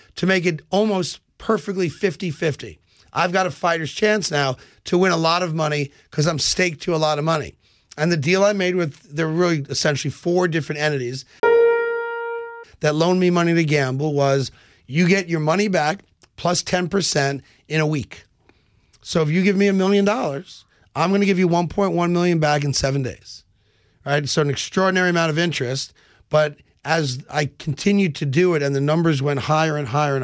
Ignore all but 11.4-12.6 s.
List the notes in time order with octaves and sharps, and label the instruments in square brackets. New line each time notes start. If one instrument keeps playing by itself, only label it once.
[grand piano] A#4